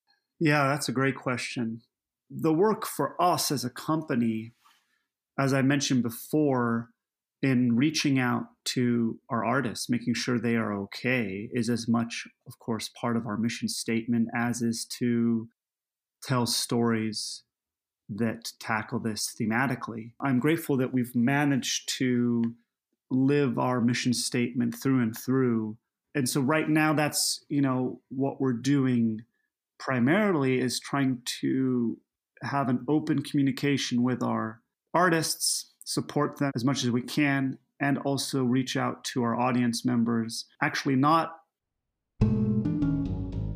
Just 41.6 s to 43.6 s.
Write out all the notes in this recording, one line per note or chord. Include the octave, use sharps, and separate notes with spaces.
G#2 B2 G#3 A3
E3 D4
D1 D#3 C#4
G#1 F#2
G#1